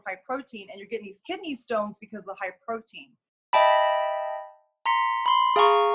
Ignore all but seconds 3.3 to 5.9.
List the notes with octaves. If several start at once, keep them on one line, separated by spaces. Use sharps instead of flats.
D#5 E5 G5 A5 B5
A#5 C6 B6 C#7
B5 C6
G#4 F5 G#5 A#5 C#6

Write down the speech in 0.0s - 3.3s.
high protein, and you're getting these kidney stones because of the high protein.